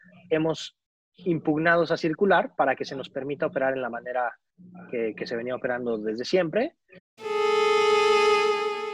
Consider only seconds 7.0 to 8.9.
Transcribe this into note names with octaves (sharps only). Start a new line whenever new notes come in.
G#4 A4